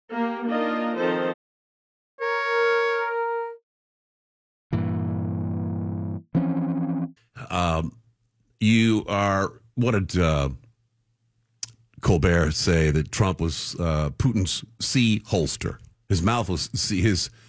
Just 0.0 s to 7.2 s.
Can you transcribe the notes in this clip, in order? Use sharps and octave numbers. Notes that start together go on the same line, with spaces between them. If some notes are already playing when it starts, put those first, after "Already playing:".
A#3 G4 A#4
A#3 D4 D#4 F4 A#4 D#5
D#3 F3 C4 A4 C5
A#4 C#5
G2 A#2 E3
E3 F3 C4 C#4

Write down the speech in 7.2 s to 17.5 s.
Um, you are what did uh, Colbert say that Trump was uh, Putin's C holster? His mouth was C, his